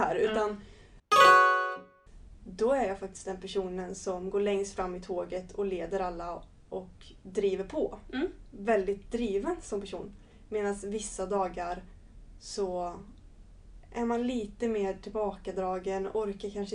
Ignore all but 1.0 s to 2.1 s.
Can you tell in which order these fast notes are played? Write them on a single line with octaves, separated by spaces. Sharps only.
G#4 C#5 B4 F#4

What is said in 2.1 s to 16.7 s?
då är jag faktiskt den personen som går längst fram i tåget och leder alla och driver på. Mm. Väldigt driven som person. Medan vissa dagar så är man lite mer tillbakadragen, orkar kanske